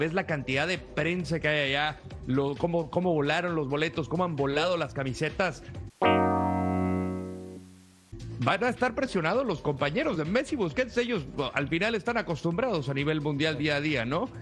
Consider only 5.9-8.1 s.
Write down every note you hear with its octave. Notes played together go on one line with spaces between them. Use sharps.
F#2 F#3 A#3 D#4